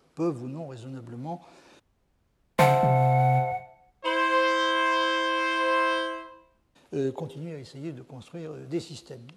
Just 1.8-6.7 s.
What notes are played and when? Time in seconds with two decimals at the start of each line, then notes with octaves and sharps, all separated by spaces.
2.59 C#3 C5 E5 F#5 A5
2.83 C3
4.05 E4 C5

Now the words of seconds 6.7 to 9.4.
continuer à essayer de construire des systèmes?